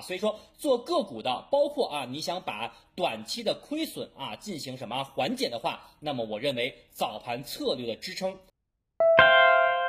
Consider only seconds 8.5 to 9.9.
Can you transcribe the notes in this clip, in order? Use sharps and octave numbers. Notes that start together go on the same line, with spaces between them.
E5
C5 F5 G5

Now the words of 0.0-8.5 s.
所以说做个股的，包括啊你想把短期的亏损啊进行什么缓解的话，那么我认为早盘策略的支撑。